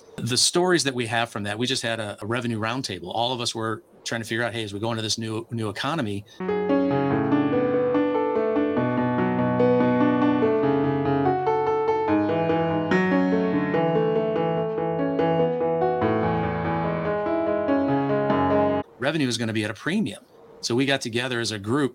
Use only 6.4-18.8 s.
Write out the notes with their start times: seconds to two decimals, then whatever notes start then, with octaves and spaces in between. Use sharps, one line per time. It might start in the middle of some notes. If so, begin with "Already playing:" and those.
Already playing: F#3
6.48 G#4
6.69 C#4
6.91 C#3
7.10 A2
7.32 D4
7.53 B3
7.74 B3
7.94 D4
8.15 A4
8.35 A3
8.56 D4
8.77 B2
8.97 B2
9.18 F#3
9.39 B2
9.60 B3
9.80 B2
10.00 D4
10.22 D4
10.42 A3
10.63 C#3
10.84 C#3
11.05 C#3
11.25 F#4
11.47 A4
11.67 A4
11.88 A4
12.08 G#2
12.29 E3
12.49 E3
12.71 G#2
12.91 F#3
13.11 C#4
13.32 A3
13.53 D3
13.74 E3
13.95 A3
14.16 A3
14.36 E3
14.57 A3
14.78 E3
14.99 C#4
15.19 E3
15.39 B3
15.61 E3
15.81 F#4
16.02 A2
16.23 E2
16.43 E2
16.64 E2
16.84 G#3
17.05 G#3
17.26 E4
17.46 G#3
17.68 C#4
17.88 C#3
18.09 G#3
18.30 F#2
18.50 G#3